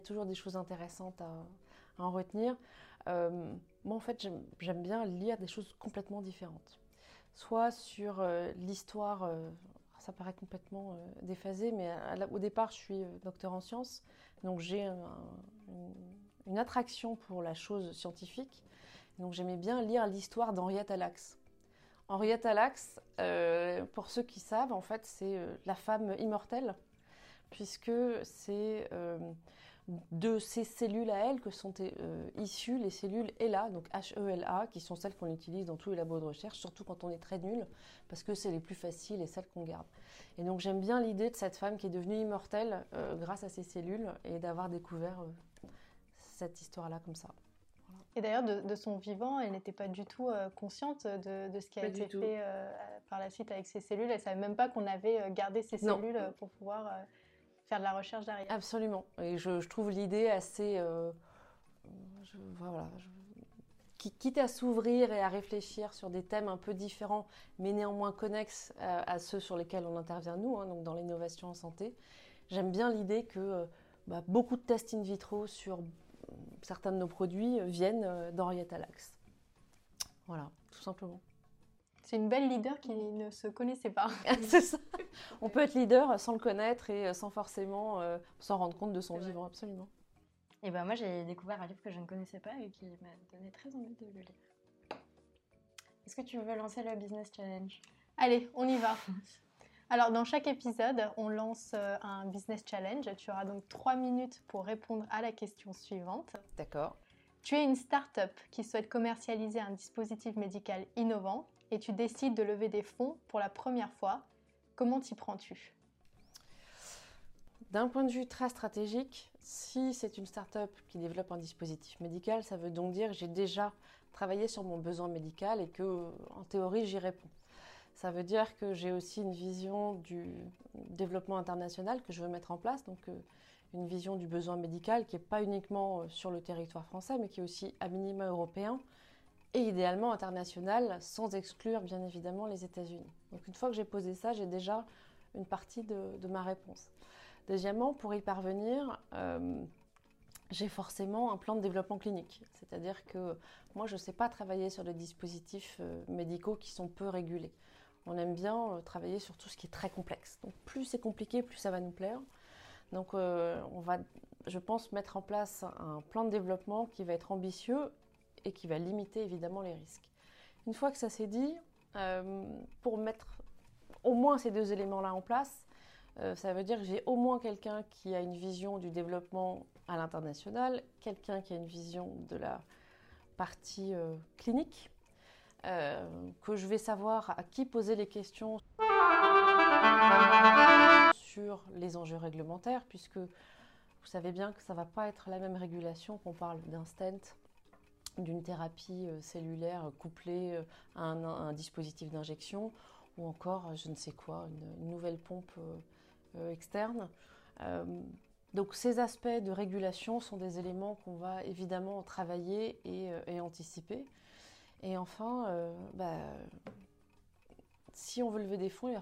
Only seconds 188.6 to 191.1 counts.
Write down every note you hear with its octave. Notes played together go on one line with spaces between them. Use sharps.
A4
G4
F4
E4
G4
G4
G4
E4
D4
A3
A3
G3
A3
A3
A3
D4
E4
D4
E4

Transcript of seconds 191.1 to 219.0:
sur les enjeux réglementaires, puisque vous savez bien que ça ne va pas être la même régulation qu'on parle d'un stent d'une thérapie euh, cellulaire couplée euh, à un, dispositif d'injection ou encore, je ne sais quoi, une, nouvelle pompe externe. donc ces aspects de régulation sont des éléments qu'on va évidemment travailler et, anticiper. Et enfin, bah, si on veut lever des fonds, il va